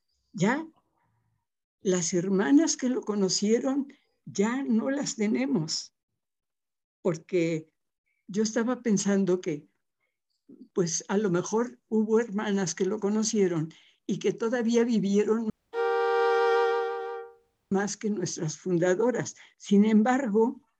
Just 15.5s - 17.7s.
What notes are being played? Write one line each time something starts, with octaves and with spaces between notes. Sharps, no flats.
G4 A#4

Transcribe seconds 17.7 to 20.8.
más que nuestras fundadoras. Sin embargo,